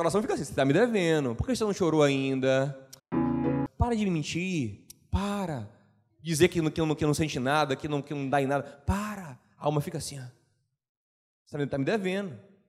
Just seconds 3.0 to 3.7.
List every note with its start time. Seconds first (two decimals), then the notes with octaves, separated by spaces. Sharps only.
3.12 E2 C#3 E3
3.44 C#3 E3 B4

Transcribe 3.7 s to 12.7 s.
Para de me mentir, para. Dizer que, que, não, que não sente nada, que não, que não dá em nada, para. A alma fica assim, ó. Está me devendo,